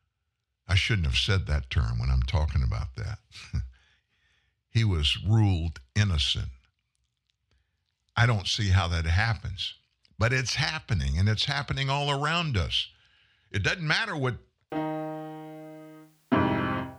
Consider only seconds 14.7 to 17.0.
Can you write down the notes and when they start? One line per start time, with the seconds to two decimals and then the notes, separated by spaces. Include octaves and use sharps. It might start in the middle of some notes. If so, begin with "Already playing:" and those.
14.72 D#3 D#4
16.32 C2 F2 G#2 C3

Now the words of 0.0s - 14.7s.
I shouldn't have said that term when I'm talking about that. he was ruled innocent. I don't see how that happens, but it's happening and it's happening all around us. It doesn't matter what